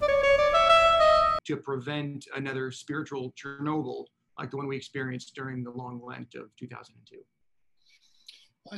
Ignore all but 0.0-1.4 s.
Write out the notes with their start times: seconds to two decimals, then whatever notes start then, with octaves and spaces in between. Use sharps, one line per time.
0.02 D5
0.08 C#5
0.23 C#5
0.38 D5
0.54 E5
0.69 E5
1.00 D#5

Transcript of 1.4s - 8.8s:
to prevent another spiritual Chernobyl like the one we experienced during the long Lent of 2002? I